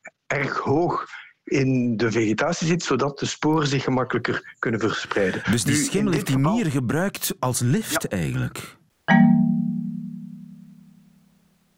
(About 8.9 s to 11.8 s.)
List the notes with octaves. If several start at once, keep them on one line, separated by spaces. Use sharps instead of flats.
E3 F#3 G3 A#3